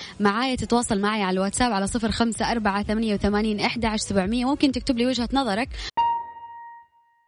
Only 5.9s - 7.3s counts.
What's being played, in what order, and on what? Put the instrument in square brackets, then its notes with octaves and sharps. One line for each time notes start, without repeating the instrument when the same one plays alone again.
[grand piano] A#5